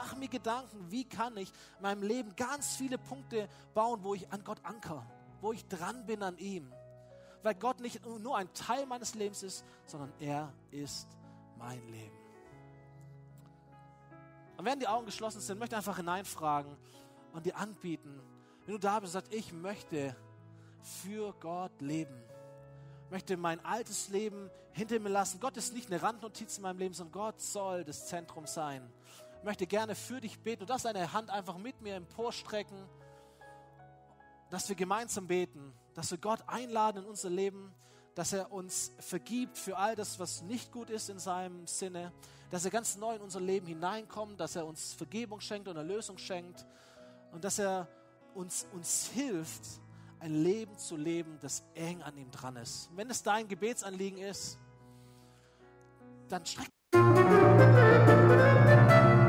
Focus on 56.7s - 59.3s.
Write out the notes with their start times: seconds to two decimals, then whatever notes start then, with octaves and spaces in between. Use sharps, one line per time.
56.93 A#2 F4
57.10 A#1
57.15 F#4
57.26 F#3 G#4
57.37 G4
57.42 A#1
57.58 A#1 C5
57.74 A#2 B4
57.82 A4
57.90 A#1 A#4
58.07 A#1 A4
58.23 A#2
58.29 B4
58.37 A#2 C5
58.45 C#5
58.56 C2
58.67 D5
58.72 C2
58.88 C2 E5
59.04 A#2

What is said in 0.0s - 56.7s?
mache mir Gedanken, wie kann ich in meinem Leben ganz viele Punkte bauen, wo ich an Gott anker, wo ich dran bin an ihm weil Gott nicht nur ein Teil meines Lebens ist, sondern er ist mein Leben. Und wenn die Augen geschlossen sind, möchte ich einfach hineinfragen und dir anbieten, wenn du da bist und sagst, ich möchte für Gott leben, möchte mein altes Leben hinter mir lassen. Gott ist nicht eine Randnotiz in meinem Leben, sondern Gott soll das Zentrum sein. Ich möchte gerne für dich beten. Du darfst deine Hand einfach mit mir emporstrecken, dass wir gemeinsam beten dass wir Gott einladen in unser Leben, dass er uns vergibt für all das, was nicht gut ist in seinem Sinne, dass er ganz neu in unser Leben hineinkommt, dass er uns Vergebung schenkt und Erlösung schenkt und dass er uns, uns hilft, ein Leben zu leben, das eng an ihm dran ist. wenn es dein Gebetsanliegen ist, dann streck